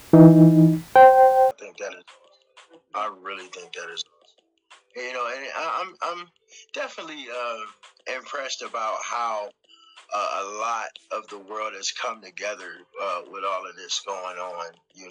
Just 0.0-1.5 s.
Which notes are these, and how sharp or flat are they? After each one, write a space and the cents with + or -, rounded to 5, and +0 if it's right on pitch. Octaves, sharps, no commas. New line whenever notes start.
E3 +0 D#4 +0
C5 +5 G5 -15